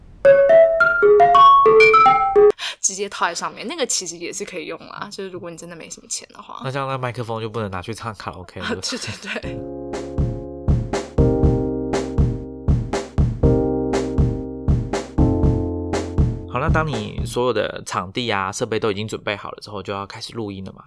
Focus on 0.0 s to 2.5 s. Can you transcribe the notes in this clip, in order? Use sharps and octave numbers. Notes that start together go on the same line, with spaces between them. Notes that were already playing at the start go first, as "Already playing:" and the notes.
C#5
E5
F6
G#4
F5
C#6
A4
D7
E6
G5
G#4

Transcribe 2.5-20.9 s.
直接套在上面，那个其实也是可以用啦。就是如果你真的没什么钱的话，那这样那麦克风就不能拿去唱卡拉 OK 了。对对对。好那当你所有的场地啊、设备都已经准备好了之后，就要开始录音了嘛。